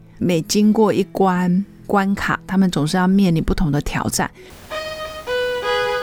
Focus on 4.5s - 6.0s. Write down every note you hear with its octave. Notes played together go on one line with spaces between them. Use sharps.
D#5
B4
G#4 B4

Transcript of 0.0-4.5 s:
每经过一关。关卡，他们总是要面临不同的挑战。